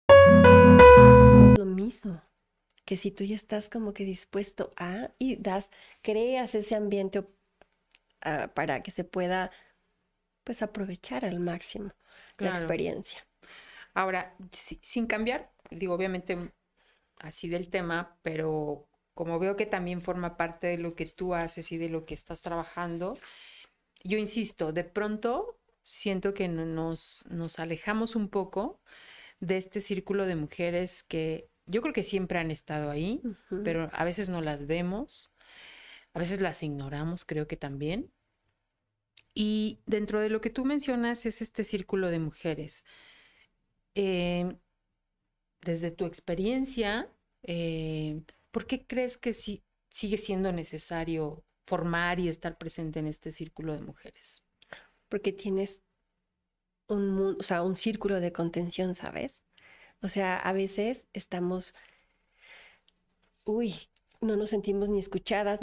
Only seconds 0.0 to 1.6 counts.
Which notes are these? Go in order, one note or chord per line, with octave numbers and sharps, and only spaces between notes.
F#2 C#5
F3 G#3 B3
F#2 B4
F3 G#3 B3
C#2 B4
B2 G#3 B3
C#2
B2 G#3 B3